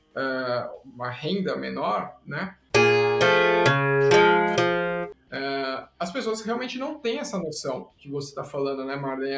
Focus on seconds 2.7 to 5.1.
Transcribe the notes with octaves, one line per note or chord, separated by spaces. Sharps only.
A#2 G#4
F3 A3
C#3
F3 G#3
F3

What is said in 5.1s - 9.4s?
Uh, as pessoas realmente não têm essa noção que você está falando, né, Marlene?